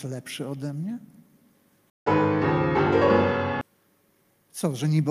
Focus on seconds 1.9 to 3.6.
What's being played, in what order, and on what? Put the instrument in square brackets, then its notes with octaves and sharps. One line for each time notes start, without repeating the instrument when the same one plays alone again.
[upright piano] A1 G#2 D#3 A4 B4
D#2 C#3 F3
G1 G2 D3 F3 G4 A4
A#4 C5
B4 C#5
G1 F#2 C#3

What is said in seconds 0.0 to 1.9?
lepszy ode mnie?